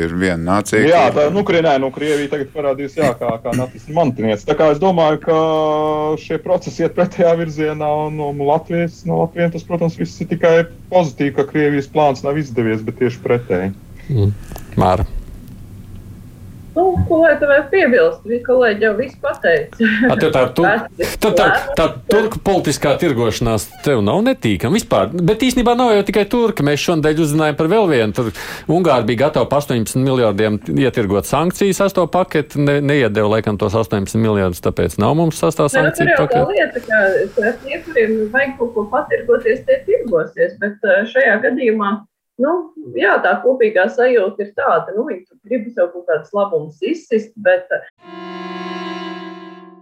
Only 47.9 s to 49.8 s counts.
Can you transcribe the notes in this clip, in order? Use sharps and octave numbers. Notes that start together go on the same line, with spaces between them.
F#3 E4 F4